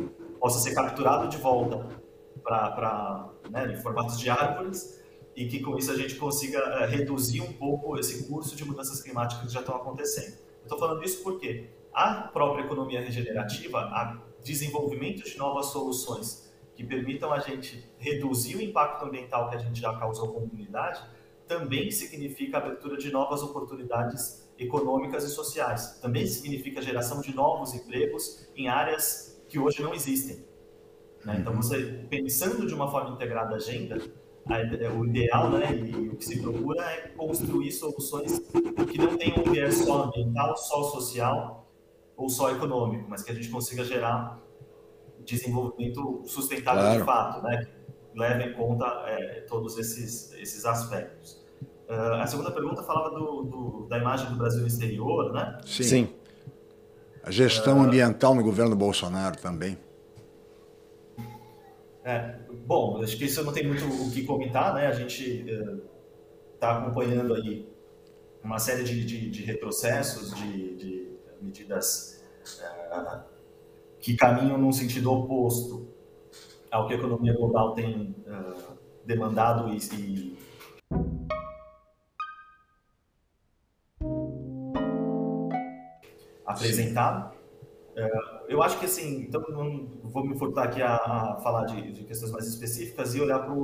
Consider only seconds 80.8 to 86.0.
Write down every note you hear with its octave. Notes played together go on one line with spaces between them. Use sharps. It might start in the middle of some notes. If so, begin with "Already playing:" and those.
A1 D2 C3 D#3 F#3 B3
D#5 C#6 D#6
D#6 G6
D2 C3 D#4
C4
E3 A3 C#4 D#5 B5
E5 F#5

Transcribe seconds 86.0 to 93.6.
apresentado. É, eu acho que assim, então não vou me furtar aqui a, a falar de, de, questões mais específicas e olhar